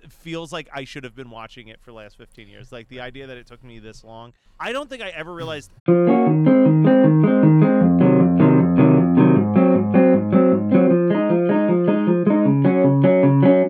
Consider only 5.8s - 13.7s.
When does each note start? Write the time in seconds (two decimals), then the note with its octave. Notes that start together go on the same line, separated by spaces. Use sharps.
5.88 F3
6.07 A#3 C#4 F#4
6.27 D#3
6.46 G#3 C4
6.66 D#3
6.84 G#3 C4
7.04 D#3
7.24 G#3 C4
7.43 D#3
7.62 G#3 C4
7.81 F2
8.00 C3 D#3 F#3
8.20 F2
8.40 C3 D#3 F#3
8.59 F2
8.78 C3 D#3 F#3
8.97 F2
9.17 C3 D#3 F#3
9.36 G#2
9.56 F#3 C4
9.75 G#2
9.94 F#3 C4
10.14 G#2
10.33 F#3 C4
10.52 G#2
10.71 F#3 C4
10.90 F3
11.10 G#3 D#4
11.30 F3
11.49 G#3 D#4
11.69 F3
11.88 G#3 D#4
12.07 F3
12.27 G#3 D#4
12.45 C#3
12.65 F#3 C#4
12.84 C#3
13.04 F#3 C#4
13.23 C#3
13.43 F#3 C#4